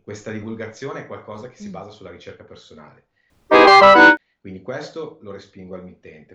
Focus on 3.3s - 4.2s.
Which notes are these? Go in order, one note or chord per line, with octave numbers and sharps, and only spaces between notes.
B3 D#4 E4 G4 G#4 C5
G4 C6
G3 B5 E6
G3 B3 D#4 E4 F#5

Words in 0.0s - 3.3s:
questa divulgazione è qualcosa che si mm. basa sulla ricerca personale.